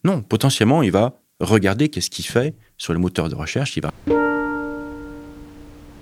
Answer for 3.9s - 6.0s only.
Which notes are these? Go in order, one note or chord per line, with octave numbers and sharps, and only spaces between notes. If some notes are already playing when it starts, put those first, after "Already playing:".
D4 A#4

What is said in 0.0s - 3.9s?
Non, potentiellement, il va regarder qu'est-ce qu'il fait sur les moteurs de recherche, il va